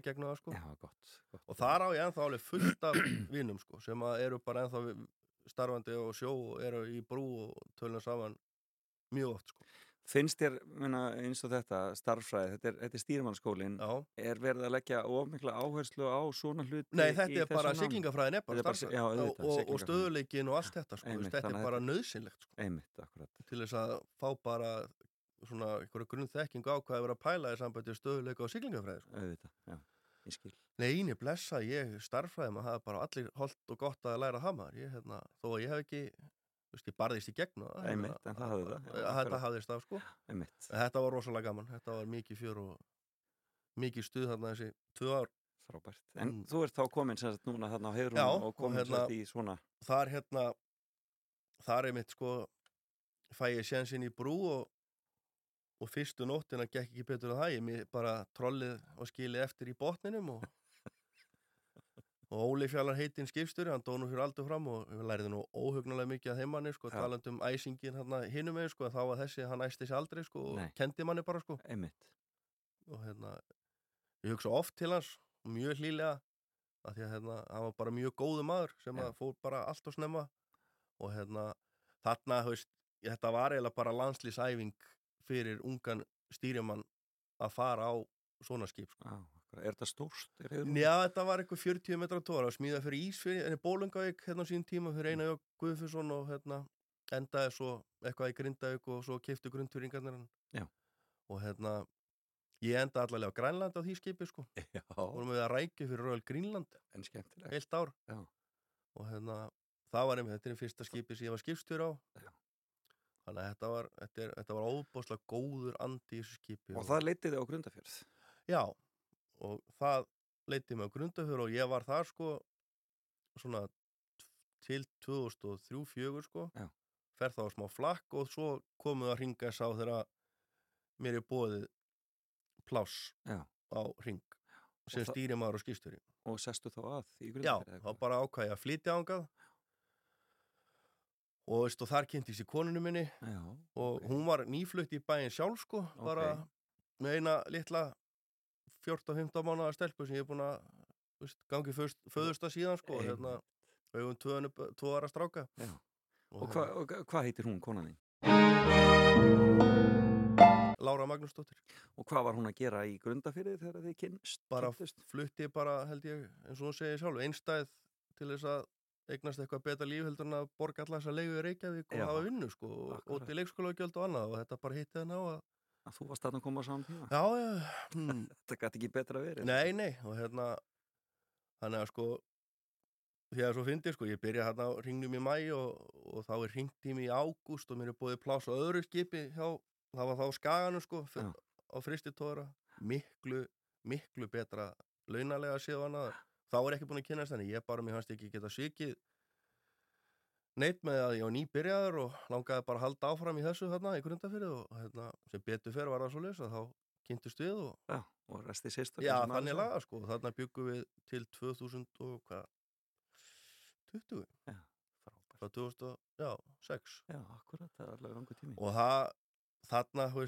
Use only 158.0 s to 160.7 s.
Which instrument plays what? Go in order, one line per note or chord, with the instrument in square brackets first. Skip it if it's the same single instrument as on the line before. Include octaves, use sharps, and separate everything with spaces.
[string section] D3 G#3 D#4
[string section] D#2 G3 D#5 [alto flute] A#4
[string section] C2 [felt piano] A2
[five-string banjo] B3
G3 F5 A5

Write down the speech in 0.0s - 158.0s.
í gegnum það sko. já, gott. gott. Og þar á ég ennþá alveg fullt af vinnum sko, sem að eru bara ennþá vi- starfandi og sjó og eru í brú og tölum saman mjög oft sko. Finnst þér, muna, eins og þetta, starfræði, þetta er, er stýrimannskólin, Já. er verið að leggja ofmikla áherslu á svona hluti Nei, þetta er bara siglingafræðin já, auðvitað, og, og, og stöðuleikin og allt þetta sko, Einmitt, þetta er bara nöðsynlegt sko, Einmitt, til þess að fá bara svona einhverju grunnþekkingu á hvað er verið að pæla í sambandi stöðuleika og siglingafræði sko. Auðvitað, já, ég skil. Nei, eini blessa, ég starfræði maður, það er bara allir holdt og gott að læra það maður, ég, hérna, þó að ég hef ekki, þú veist, ég barðist í gegn og Einmitt, en það hafði það, já, Þetta hafðist af, sko. Einmitt, Þetta var rosalega gaman, þetta var mikið fjör og mikið stuð þarna þessi tvö ár. frábært. En Mm. þú ert þá komin sem sagt núna þarna á Já, og komin hérna- sagt í svona, Þar hérna, þar er mitt sko, fæ ég sjansinn í brú og, og fyrstu nóttina gekk ekki betur en það, ég mér bara trollið og skilið eftir í botninum og og Óli Fjallar heitinn skipstjóri, hann dó nú fyrir aldur fram og við læriði nú óhugnulega mikið að heimanni sko, Já. talandi um æsingin hérna hinum með sko, þá var þessi, hann æsti sér aldrei sko og kendi manni bara sko. Og hérna, ég hugsa oft til hans mjög hlýlega að því að hérna, hann var bara mjög góðu maður sem Já. að fór bara allt og snemma. Og hérna, þarna haust, þetta var eiginlega bara landslýsæfing fyrir ungan stýrimann að fara á svona skip sko. akkurat. er þetta stórst? Já, þetta var eitthvað 40 metra tóra að smíða fyrir Ísfyrir, en í Bólungavík hérna á sín tíma fyrir Einar Jók Guðfusson og hérna endaði svo eitthvað í Grindavík og svo kiftu grundfyringarnir Já. og hérna ég endaði allavega á Grænland á því skipi sko Já, vorum við að rækja fyrir Royal Greenland en skemmtilegt. og hérna það var einmitt, þetta er fyrsta skipi sem ég var skipstjóri á Já. Þannig að þetta var, þetta, er, þetta var óbúslega góður andi í þessu skipi Og það leitið þið á grundafjörð? Já, og það leiti mig á grundafjör og ég var þar sko svona til 2003-2004 sko Já. fer þá á smá flakk og svo komum við að ringa sá þegar mér er bóðið pláss Já. á ring sem það- stýrimaður og skýrstjóri Og sestu þá að í Já, grundafjörð? eða þá bara ákvæði að flytja ángað og, veist, og þar kynntist ég koninu minni Já, og ok. hún var nýflutt í bæinn sjálf sko, bara Ok. með eina litla 14-15 mánuða stelpu sem ég er búin að gangi föst, föðusta síðan sko, Einmitt. hérna, við höfum tvöðinu tvo ára stráka Já. og, Og hvað hva, hva heitir hún, konan þín?